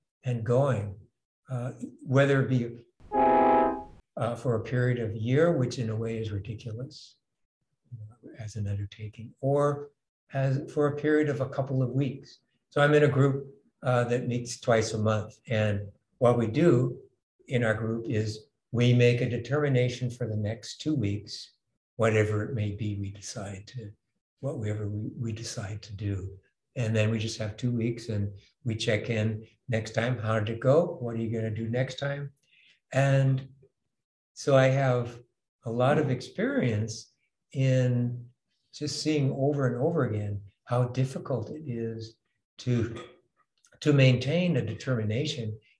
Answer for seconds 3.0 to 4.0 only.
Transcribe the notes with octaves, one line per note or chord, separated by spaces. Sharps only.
B2 C4 E4 G4 G#4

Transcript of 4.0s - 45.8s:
uh, for a period of year, which in a way is ridiculous as an undertaking, or as for a period of a couple of weeks. So I'm in a group uh, that meets twice a month, and what we do in our group is we make a determination for the next two weeks, whatever it may be we decide to whatever we, we decide to do. And then we just have two weeks and we check in next time. How did it go? What are you going to do next time? And so I have a lot of experience in just seeing over and over again how difficult it is to, to maintain a determination,